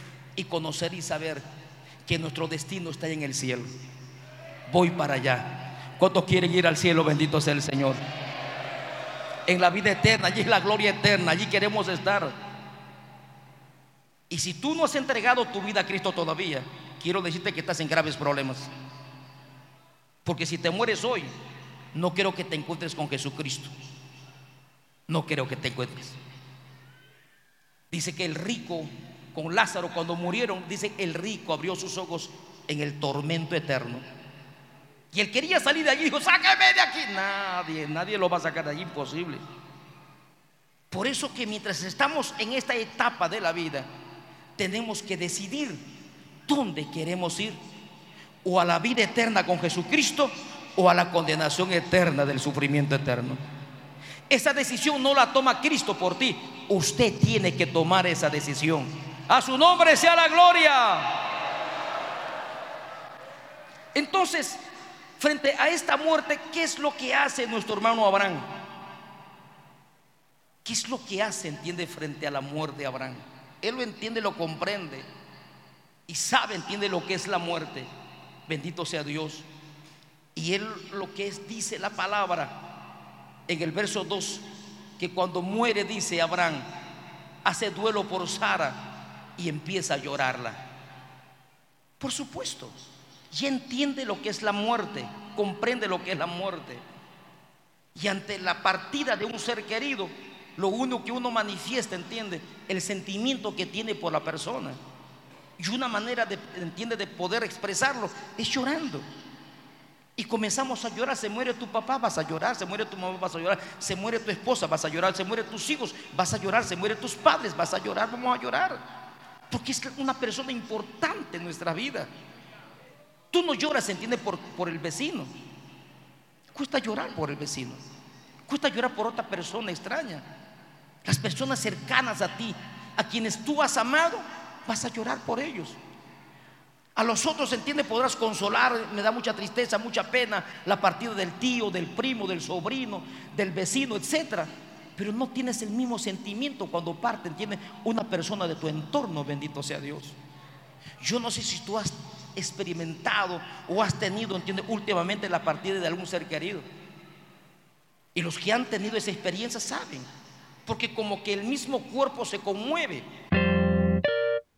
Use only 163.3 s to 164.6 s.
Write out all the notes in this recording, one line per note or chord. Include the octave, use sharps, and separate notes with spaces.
F2 G3 C5
A#4 D5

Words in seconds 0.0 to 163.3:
y conocer y saber que nuestro destino está en el cielo. Voy para allá. ¿Cuántos quieren ir al cielo? Bendito sea el Señor. en la vida eterna, allí es la gloria eterna, allí queremos estar. Y si tú no has entregado tu vida a Cristo todavía, quiero decirte que estás en graves problemas. Porque si te mueres hoy, no quiero que te encuentres con Jesucristo. No quiero que te encuentres. Dice que el rico con Lázaro cuando murieron, dice el rico abrió sus ojos en el tormento eterno. Y él quería salir de allí, dijo, sáqueme de aquí. Nadie, nadie lo va a sacar de allí, imposible. Por eso que mientras estamos en esta etapa de la vida, tenemos que decidir dónde queremos ir. O a la vida eterna con Jesucristo o a la condenación eterna del sufrimiento eterno. Esa decisión no la toma Cristo por ti. Usted tiene que tomar esa decisión. A su nombre sea la gloria. Entonces, frente a esta muerte, ¿qué es lo que hace nuestro hermano Abraham? ¿Qué es lo que hace, entiende, frente a la muerte de Abraham? Él lo entiende, lo comprende y sabe, entiende lo que es la muerte. Bendito sea Dios. Y él lo que es, dice la palabra en el verso 2, que cuando muere, dice Abraham, hace duelo por Sara y empieza a llorarla. Por supuesto, ya entiende lo que es la muerte, comprende lo que es la muerte. Y ante la partida de un ser querido, lo único que uno manifiesta, entiende, el sentimiento que tiene por la persona. Y una manera de, de poder expresarlo es llorando. Y comenzamos a llorar, se muere tu papá, vas a llorar, se muere tu mamá, vas a llorar, se muere tu esposa, vas a llorar, se muere tus hijos, vas a llorar, se muere tus padres, vas a llorar, vamos a llorar. Porque es una persona importante en nuestra vida. Tú no lloras, entiende, por, por el vecino. Cuesta llorar por el vecino. Cuesta llorar por otra persona extraña. Las personas cercanas a ti, a quienes tú has amado, vas a llorar por ellos. A los otros, entiende, podrás consolar, me da mucha tristeza, mucha pena la partida del tío, del primo, del sobrino, del vecino, etcétera. Pero no tienes el mismo sentimiento cuando parte, entiende, una persona de tu entorno, bendito sea Dios. Yo no sé si tú has experimentado o has tenido, entiende, últimamente la partida de algún ser querido. Y los que han tenido esa experiencia saben, porque como que el mismo cuerpo se conmueve,